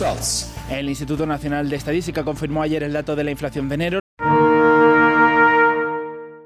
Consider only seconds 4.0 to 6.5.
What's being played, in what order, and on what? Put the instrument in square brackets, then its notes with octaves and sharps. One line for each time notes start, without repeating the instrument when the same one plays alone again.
[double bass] D#3 A#3 [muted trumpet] A#4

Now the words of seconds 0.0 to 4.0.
El Instituto Nacional de Estadística confirmó ayer el dato de la inflación de enero.